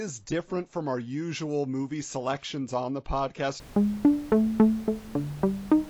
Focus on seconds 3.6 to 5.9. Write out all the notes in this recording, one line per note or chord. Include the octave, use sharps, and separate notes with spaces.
G#3
D4
A3
A3
A3
D3
G3
D#4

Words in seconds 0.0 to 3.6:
is different from our usual movie selections on the podcast.